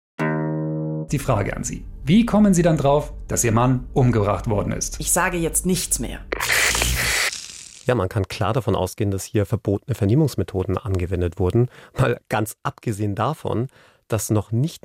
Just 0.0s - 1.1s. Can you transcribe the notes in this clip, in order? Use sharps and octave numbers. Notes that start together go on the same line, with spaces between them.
D#2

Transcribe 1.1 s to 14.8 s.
die Frage an Sie. Wie kommen Sie dann drauf, dass Ihr Mann umgebracht worden ist? Ich sage jetzt nichts mehr. Ja, man kann klar davon ausgehen, dass hier verbotene Vernehmungsmethoden angewendet wurden. Mal ganz abgesehen davon, dass noch nicht